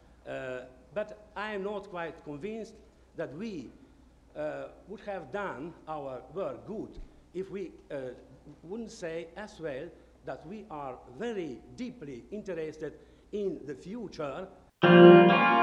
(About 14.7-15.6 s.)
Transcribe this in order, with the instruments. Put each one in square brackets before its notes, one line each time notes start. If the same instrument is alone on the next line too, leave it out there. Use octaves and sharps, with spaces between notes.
[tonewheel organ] F3 [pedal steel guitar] G3 A#3 F4
[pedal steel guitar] A#3 C#4 F4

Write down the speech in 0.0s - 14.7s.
Uh, but I am not quite convinced that we uh, would have done our work good if we uh, wouldn't say as well that we are very deeply interested in the future